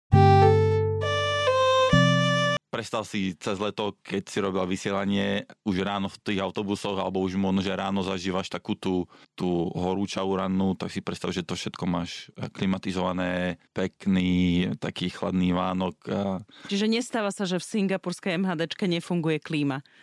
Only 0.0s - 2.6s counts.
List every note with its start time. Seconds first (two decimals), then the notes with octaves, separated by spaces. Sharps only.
0.12 G2 D3 A3 C4 G4
0.42 A4
1.03 D5
1.47 C5
1.93 C3 F3 C4 D5